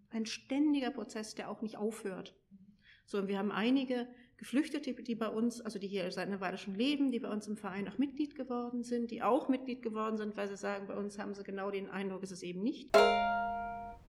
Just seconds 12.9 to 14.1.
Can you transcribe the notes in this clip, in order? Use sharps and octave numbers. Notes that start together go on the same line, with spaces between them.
G#3 A#4 C#5 E5 F5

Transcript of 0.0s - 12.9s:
Ein ständiger Prozess, der auch nicht aufhört. So, und wir haben einige Geflüchtete, die bei uns, also die hier seit einer Weile schon leben, die bei uns im Verein auch Mitglied geworden sind, die auch Mitglied geworden sind, weil sie sagen, bei uns haben sie genau den Eindruck, es ist eben nicht